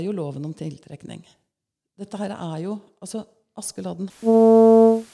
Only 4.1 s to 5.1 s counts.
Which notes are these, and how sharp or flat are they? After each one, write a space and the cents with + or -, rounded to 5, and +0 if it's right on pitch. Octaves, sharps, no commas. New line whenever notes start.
A3 +40